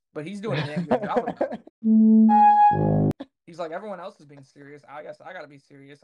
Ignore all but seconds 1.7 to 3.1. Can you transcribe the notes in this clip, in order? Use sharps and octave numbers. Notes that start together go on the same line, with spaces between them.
A3
G#5
G#1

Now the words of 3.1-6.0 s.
He's like, everyone else is being serious. I guess I gotta be serious.